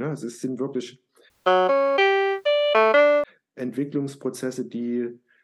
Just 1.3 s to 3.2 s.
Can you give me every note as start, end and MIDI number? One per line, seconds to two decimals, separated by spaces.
1.46 1.65 54
1.69 1.94 61
1.98 2.34 67
2.46 2.72 74
2.75 2.92 57
2.94 3.20 62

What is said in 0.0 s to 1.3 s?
Ne? Es sind wirklich